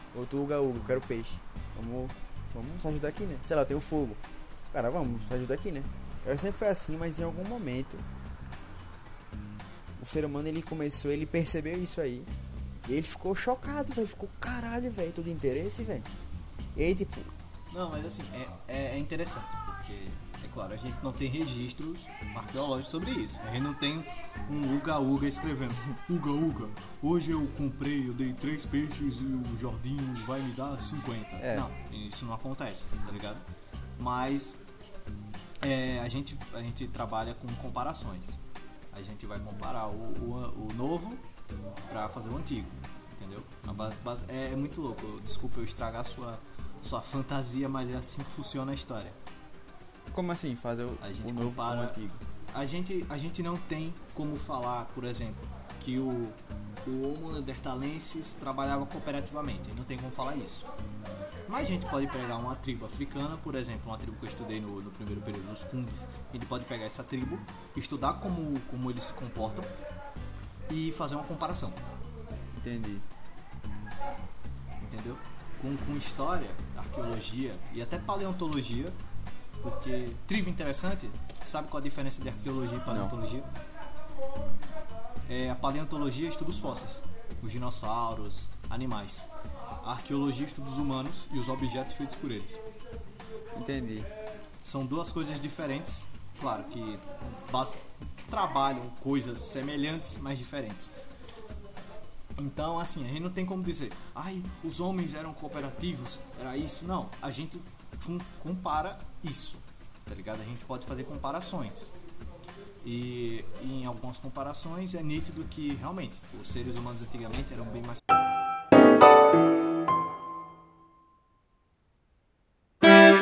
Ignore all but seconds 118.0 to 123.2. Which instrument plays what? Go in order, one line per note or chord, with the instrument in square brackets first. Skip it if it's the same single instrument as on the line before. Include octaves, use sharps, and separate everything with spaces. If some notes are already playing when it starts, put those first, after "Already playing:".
[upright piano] G5 E6
A3 B3 C#4 D#4 G4
A4 D5 F#5 A5 B5 D#6
E3
C6
[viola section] G3 [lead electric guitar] E4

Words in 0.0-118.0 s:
Outro uga, eu quero peixe. Vamos, vamos ajudar aqui, né? Sei lá, eu tenho fogo. Cara, vamos ajudar aqui, né? Eu sempre foi assim, mas em algum momento o ser humano ele começou, ele percebeu isso aí. E ele ficou chocado, velho. Ficou caralho, velho. Todo interesse, velho. E aí, tipo, Não, mas assim, é, é, é interessante, porque, é claro, a gente não tem registros arqueológicos sobre isso. A gente não tem um Uga Uga escrevendo Uga Uga, hoje eu comprei, eu dei três peixes e o Jordinho vai me dar 50. É. Não, isso não acontece, tá ligado? Mas é, a, gente, a gente trabalha com comparações. A gente vai comparar o, o, o novo pra fazer o antigo, entendeu? A base- base- é, é muito louco. Desculpa eu estragar a sua, sua fantasia, mas é assim que funciona a história. Como assim? Fazer o, A gente o novo com o compara- antigo? A gente, a gente não tem como falar, por exemplo, que o, o Homo neanderthalensis trabalhava cooperativamente. A gente não tem como falar isso. Mas a gente pode pegar uma tribo africana, por exemplo, uma tribo que eu estudei no, no primeiro período, os Kungs. A gente pode pegar essa tribo, estudar como, como eles se comportam e fazer uma comparação. Entendi. entendeu? Com, com história, arqueologia e até paleontologia, porque trilha interessante, sabe qual a diferença de arqueologia e paleontologia? É, a paleontologia estuda os fósseis, os dinossauros, animais. A arqueologia estuda os humanos e os objetos feitos por eles. Entendi. São duas coisas diferentes, claro que trabalham coisas semelhantes, mas diferentes. Então, assim, a gente não tem como dizer, ai, os homens eram cooperativos, era isso. Não, a gente compara isso, tá ligado? A gente pode fazer comparações. E em algumas comparações é nítido que realmente os seres humanos antigamente eram bem mais